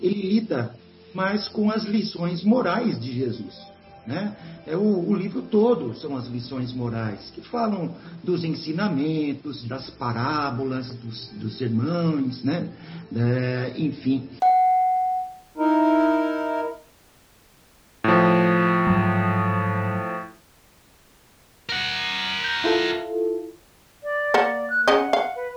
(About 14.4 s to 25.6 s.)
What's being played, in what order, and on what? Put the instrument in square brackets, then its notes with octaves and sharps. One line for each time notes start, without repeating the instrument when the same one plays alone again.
[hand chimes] F#5
[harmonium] D#4 E4 A#4
[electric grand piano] A2 F3
[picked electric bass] G#2 F#3
[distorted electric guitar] A#4 F#5
[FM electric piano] G6
E4 F4 A4
[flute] D5
[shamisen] A#3 F#5
[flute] F#6
[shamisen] C#3 D#5 [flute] F#5
[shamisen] F5
[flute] B4